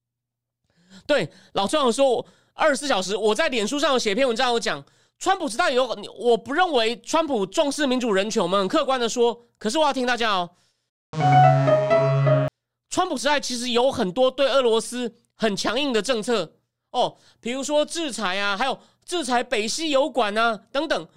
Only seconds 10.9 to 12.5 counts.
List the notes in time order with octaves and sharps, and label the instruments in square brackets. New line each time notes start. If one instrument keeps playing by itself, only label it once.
[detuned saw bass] D#3
[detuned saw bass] C#3 [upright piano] F#5
[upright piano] F#5
E5
D#5
E5
D#5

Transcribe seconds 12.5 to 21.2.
川普时代其实有很多对俄罗斯很强硬的政策哦，比如说制裁啊，还有制裁北溪油管啊等等。